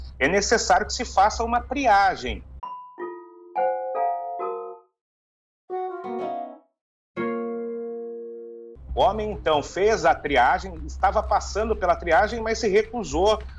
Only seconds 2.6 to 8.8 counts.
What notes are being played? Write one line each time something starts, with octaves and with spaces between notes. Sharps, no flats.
B5
E4 F4 A4
C5 F#5 G#5
A4 D5 F5 G#5 A#5
F#4 A#4 A5 D#6
F#4 F#5
F4
A#3 B3
C#4 D#4 E4 F5
A#3 F4 C#5